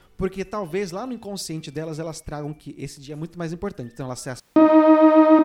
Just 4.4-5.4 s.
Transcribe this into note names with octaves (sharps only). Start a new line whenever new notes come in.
D#4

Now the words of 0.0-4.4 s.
porque talvez lá no inconsciente delas elas tragam que esse dia é muito mais importante. Então elas